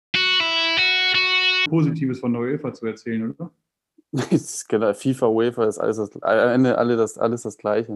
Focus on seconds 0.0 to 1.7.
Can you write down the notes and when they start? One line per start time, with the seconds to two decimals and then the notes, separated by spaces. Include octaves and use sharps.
0.15 F#4
0.41 E4
0.77 F#4
1.15 F#4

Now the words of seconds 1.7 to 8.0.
Positives von der UEFA zu erzählen, oder? genau, FIFA, UEFA ist alles das, am Ende alle das, alles das Gleiche.